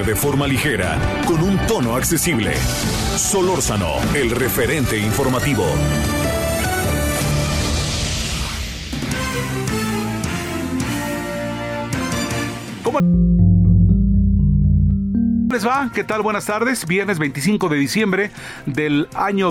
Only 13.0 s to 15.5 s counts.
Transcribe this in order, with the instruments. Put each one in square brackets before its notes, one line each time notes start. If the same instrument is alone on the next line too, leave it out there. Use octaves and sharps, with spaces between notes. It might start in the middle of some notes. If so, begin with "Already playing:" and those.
Already playing: [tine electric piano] F3
A1
G2
A1
G3
F2
D3
F2
G3
A#3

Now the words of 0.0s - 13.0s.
de forma ligera, con un tono accesible. Solórzano, el referente informativo. ¿Cómo